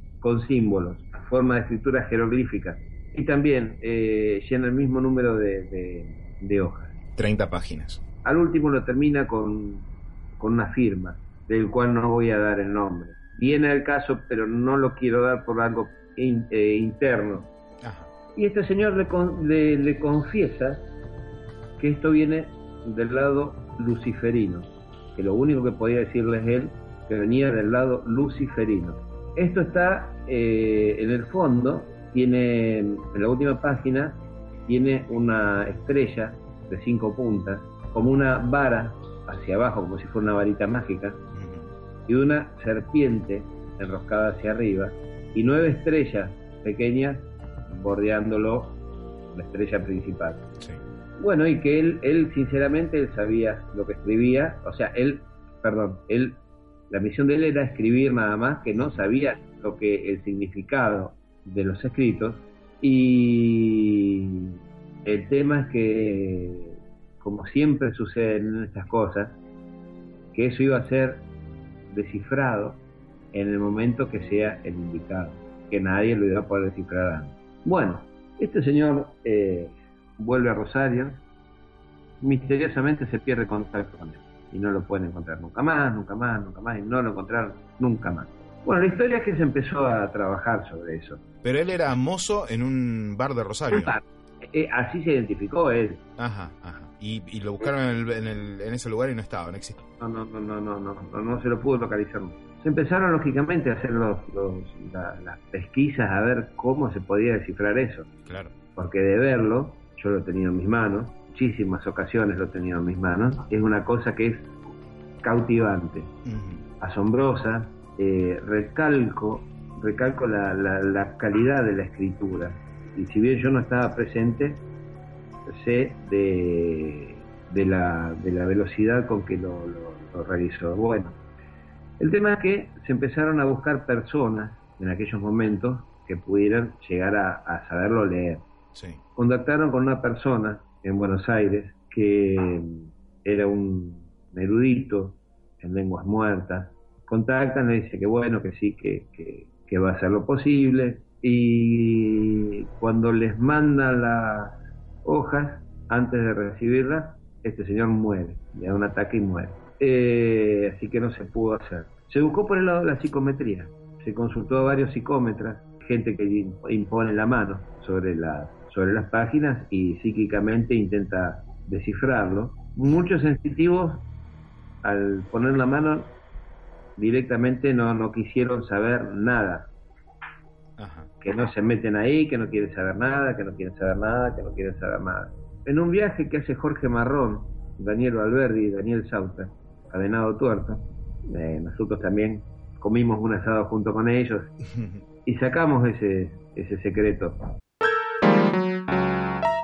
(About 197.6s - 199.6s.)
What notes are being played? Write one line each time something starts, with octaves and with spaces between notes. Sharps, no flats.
A4 A#4 E6 G6 G#6
D#3 F3 G3 G#3 A#3 F4
F#3
C#2 F#3
E5 A#5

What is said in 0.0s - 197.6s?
con símbolos, forma de escritura jeroglífica. Y también eh, llena el mismo número de, de- de hojas. 30 páginas. Al último lo termina con, con una firma, del cual no voy a dar el nombre. Viene el caso, pero no lo quiero dar por algo in- eh, interno. Y este señor le, con- le- le confiesa que esto viene del lado luciferino, que lo único que podía decirles él, que venía del lado luciferino. Esto está eh, en el fondo, tiene en la última página, tiene una estrella de cinco puntas, como una vara hacia abajo, como si fuera una varita mágica, y una serpiente enroscada hacia arriba, y nueve estrellas pequeñas bordeándolo, la estrella principal. Bueno, y que él, él sinceramente, él sabía lo que escribía, o sea, él, perdón, él La misión de él era escribir nada más, que no sabía lo que el significado de los escritos. Y el tema es que, como siempre sucede en estas cosas, que eso iba a ser descifrado en el momento que sea el indicado, que nadie lo iba a poder descifrar antes. Bueno, este señor eh, vuelve a Rosario, misteriosamente se pierde contacto con él y no lo pueden encontrar nunca más, nunca más, nunca más, y no lo encontraron nunca más. Bueno, la historia es que se empezó a trabajar sobre eso. Pero él era mozo en un bar de Rosario. Eh, así se identificó él. Ajá, ajá. Y, y lo buscaron en, el- en, el- en ese lugar y no estaba, no existía. No, no, no, no, no, no, no, se lo pudo localizar. Se empezaron lógicamente a hacer los, los- la- las pesquisas a ver cómo se podía descifrar eso. Claro. Porque de verlo, yo lo he tenido en mis manos, muchísimas ocasiones lo he tenido en mis manos, es una cosa que es cautivante, asombrosa, eh, recalco, recalco la, la, la calidad de la escritura. Y si bien yo no estaba presente, sé de, de, la, de la velocidad con que lo, lo- lo realizó. Bueno, el tema es que se empezaron a buscar personas en aquellos momentos que pudieran llegar a, a saberlo leer. Sí. Contactaron con una persona en Buenos Aires que era un erudito en lenguas muertas. Contactan, le dice que bueno, que sí, que, que, que va a hacer lo posible. Y cuando les mandan las hojas, antes de recibirlas, este señor muere, le da un ataque y muere. Eh, así que no se pudo hacer. Se buscó por el lado de la psicometría. Se consultó a varios psicómetras, gente que im- impone la mano sobre, la, sobre las páginas y psíquicamente intenta descifrarlo. Muchos sensitivos, al poner la mano, directamente no, no quisieron saber nada. Que no se meten ahí, que no quieren saber nada, que no quieren saber nada, que no quieren saber nada. En un viaje que hace Jorge Marrón, Daniel Valverdi y Daniel Sauter, a Venado Tuerto, eh, nosotros también comimos un asado junto con ellos y sacamos ese, ese secreto